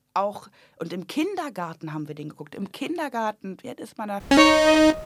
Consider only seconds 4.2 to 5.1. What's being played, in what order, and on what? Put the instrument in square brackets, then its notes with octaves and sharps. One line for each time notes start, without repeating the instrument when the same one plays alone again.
[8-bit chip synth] C#4
[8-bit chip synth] D#4 [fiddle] C#5
[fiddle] D#5